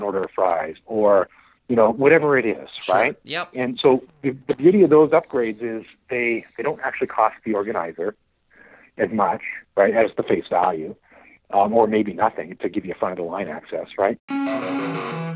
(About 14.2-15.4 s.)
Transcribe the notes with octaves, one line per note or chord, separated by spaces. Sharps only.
C#4
B2 C#5 E5
C#4 A#4 C#5
E3 G4 B4
C#3 F#4 A#4
E3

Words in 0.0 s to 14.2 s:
order of fries or you know whatever it is, Sure. right? yep And so the, the beauty of those upgrades is they they don't actually cost the organizer as much, right, as the face value, um, or maybe nothing to give you front of the line access, right?